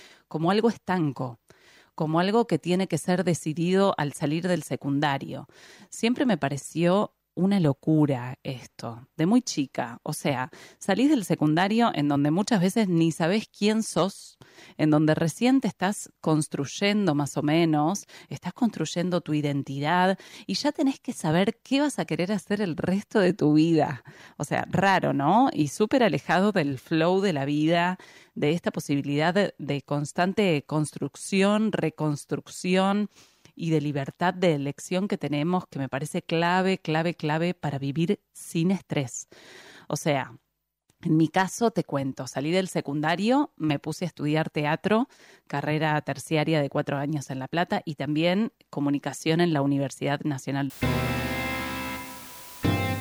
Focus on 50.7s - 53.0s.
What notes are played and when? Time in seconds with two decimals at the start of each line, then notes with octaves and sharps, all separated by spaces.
50.83 D#2 B2 C4 E4
52.64 G2 A#2 E3 C4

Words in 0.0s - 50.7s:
como algo estanco, como algo que tiene que ser decidido al salir del secundario. Siempre me pareció una locura esto, de muy chica. O sea, salís del secundario en donde muchas veces ni sabes quién sos, en donde recién te estás construyendo más o menos, estás construyendo tu identidad y ya tenés que saber qué vas a querer hacer el resto de tu vida. O sea, raro, ¿no? Y súper alejado del flow de la vida, de esta posibilidad de, de constante construcción, reconstrucción y de libertad de elección que tenemos que me parece clave, clave, clave para vivir sin estrés. O sea, en mi caso, te cuento, salí del secundario, me puse a estudiar teatro, carrera terciaria de cuatro años en La Plata y también comunicación en la Universidad Nacional